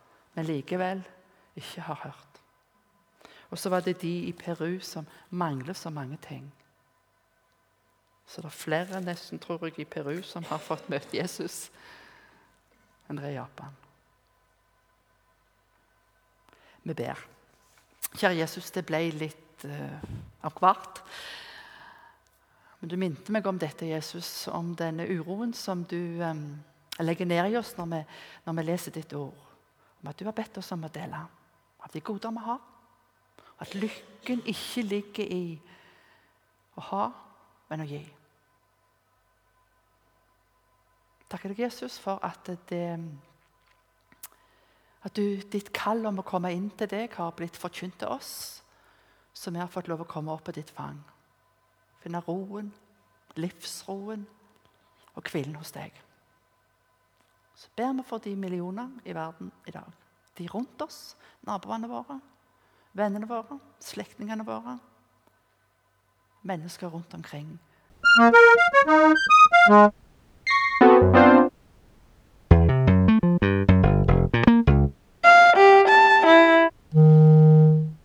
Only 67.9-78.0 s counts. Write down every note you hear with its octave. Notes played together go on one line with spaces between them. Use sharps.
F6
A#3
A#4
F5
C#5
D#4
G6
D#6
F5
G#3
C#6 A#6 C7
B3 C4 F#4 A4
F#2
B3 C4 D4 F4 C5
E2
C3
F#2
A3
F3
G2
F#2
G1
F1
A#2
A#3
C#2
F5
G4
A5
E4
D#3